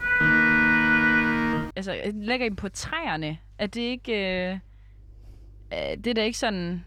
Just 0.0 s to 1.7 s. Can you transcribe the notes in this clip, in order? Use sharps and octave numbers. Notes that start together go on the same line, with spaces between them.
B4
D#3 A#3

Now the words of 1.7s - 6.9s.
Altså, lægger I dem på træerne? Er det ikke... Øh, er det er da ikke sådan